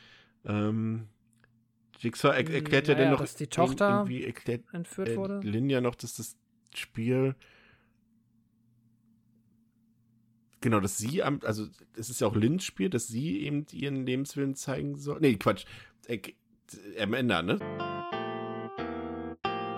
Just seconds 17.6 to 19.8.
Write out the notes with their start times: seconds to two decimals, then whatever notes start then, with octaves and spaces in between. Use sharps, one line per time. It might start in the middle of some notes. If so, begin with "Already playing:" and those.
Already playing: G2 D3 F3 A3
17.80 F4
18.12 A#2 F3 A3 G4
18.78 E2 E3 A#3
19.45 A2 F3 A#3 G4